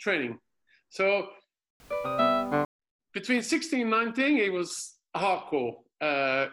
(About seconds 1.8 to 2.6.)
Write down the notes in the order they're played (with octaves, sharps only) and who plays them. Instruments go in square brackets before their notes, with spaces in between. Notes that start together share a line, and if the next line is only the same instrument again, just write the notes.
[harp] B4 D5
C3 D#6
[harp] G3 B3 [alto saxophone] E5
[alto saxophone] D3 [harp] C6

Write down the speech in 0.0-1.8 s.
training. So